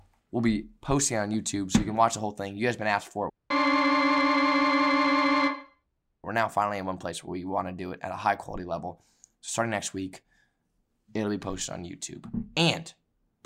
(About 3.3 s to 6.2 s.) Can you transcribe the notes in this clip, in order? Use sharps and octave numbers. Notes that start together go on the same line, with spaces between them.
C#4 D4 C6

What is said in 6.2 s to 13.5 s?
We're now finally in one place where we want to do it at a high quality level. So starting next week, it'll be posted on YouTube. And